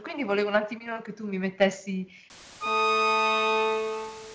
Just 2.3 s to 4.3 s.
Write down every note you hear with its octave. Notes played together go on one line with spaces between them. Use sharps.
A3 A4 D#6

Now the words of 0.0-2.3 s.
Quindi volevo un attimino che tu mi mettessi